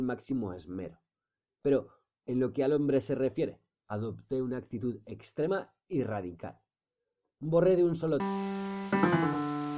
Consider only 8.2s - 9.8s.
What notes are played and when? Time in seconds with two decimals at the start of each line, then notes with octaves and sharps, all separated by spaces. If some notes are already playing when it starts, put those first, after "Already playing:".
Already playing: G3
8.92 G3
9.03 F3
9.12 E3
9.22 D3
9.33 D3